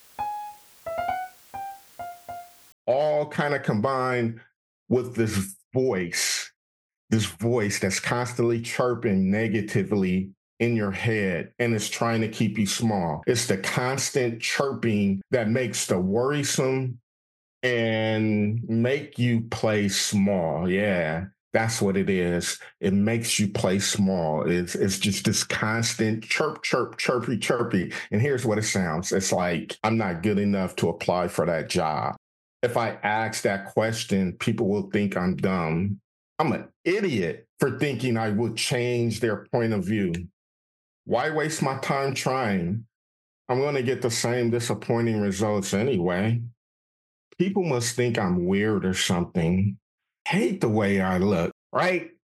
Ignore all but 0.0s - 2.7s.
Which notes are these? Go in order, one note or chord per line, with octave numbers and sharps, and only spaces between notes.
G#5
E5
F5
F#5
G5
F5
F5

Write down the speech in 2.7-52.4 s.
all kind of combine with this voice, this voice that's constantly chirping negatively in your head and it's trying to keep you small. It's the constant chirping that makes the worrisome and make you play small. Yeah. That's what it is. It makes you play small. It's it's just this constant chirp, chirp, chirpy, chirpy. And here's what it sounds. It's like I'm not good enough to apply for that job. If I ask that question, people will think I'm dumb. I'm an idiot for thinking I would change their point of view. Why waste my time trying? I'm going to get the same disappointing results anyway. People must think I'm weird or something hate the way I look, right?